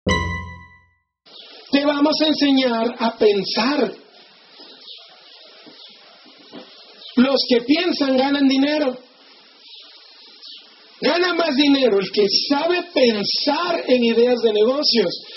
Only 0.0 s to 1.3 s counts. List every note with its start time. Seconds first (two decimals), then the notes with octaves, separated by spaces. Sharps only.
0.07 C2 F2 B5 C6 B6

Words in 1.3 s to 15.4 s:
Te vamos a enseñar a pensar. Los que piensan ganan dinero. Gana más dinero el que sabe pensar en ideas de negocios